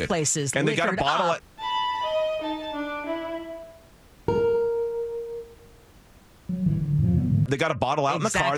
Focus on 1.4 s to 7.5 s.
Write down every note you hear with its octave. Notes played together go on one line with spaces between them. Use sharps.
A5 B5
D#5
D#4 A5
D4
E4
A#4
F#3
A1 D#3 E3 F#3
D3
F2 A2 C3 F3
C3 E3 G3 B3
G#2 D3 E3 A3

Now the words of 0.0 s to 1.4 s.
These places and they got a bottle up.